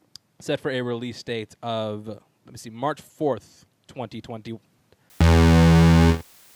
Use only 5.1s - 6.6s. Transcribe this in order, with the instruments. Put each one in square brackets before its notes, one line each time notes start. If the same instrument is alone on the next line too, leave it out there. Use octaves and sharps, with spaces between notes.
[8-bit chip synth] E2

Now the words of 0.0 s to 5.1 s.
Set for a release date of let me see March 4th, 2020.